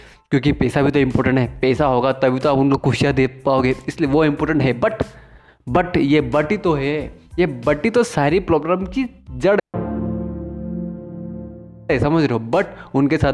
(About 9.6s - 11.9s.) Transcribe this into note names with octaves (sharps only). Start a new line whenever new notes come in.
D2 A2 F3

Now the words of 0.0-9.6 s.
क्योंकि पैसा भी तो इम्पोर्टेंट है। पैसा होगा तभी तो आप उनको खुशियाँ दे पाओगे, इसलिए वो इम्पोर्टेंट है। बट बट ये बट ही तो है। ये बट ही तो सारी प्रॉब्लम की जड़